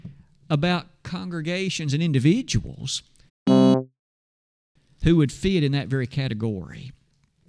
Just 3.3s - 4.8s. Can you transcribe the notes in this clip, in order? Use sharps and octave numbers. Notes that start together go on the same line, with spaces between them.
C3 G3 C4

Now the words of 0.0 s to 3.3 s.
about congregations and individuals